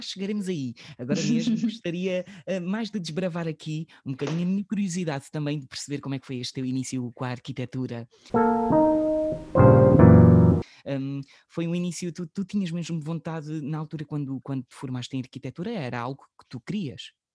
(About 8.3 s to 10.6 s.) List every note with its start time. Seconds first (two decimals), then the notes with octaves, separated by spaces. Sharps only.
8.34 A#3 A4
8.72 D#4
9.55 A#1 G2 C#3 F3 C5
9.99 F#2 A#2 E3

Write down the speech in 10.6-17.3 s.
Um, foi um início, tu, tu tinhas mesmo vontade na altura quando, quando te formaste em arquitetura, era algo que tu querias?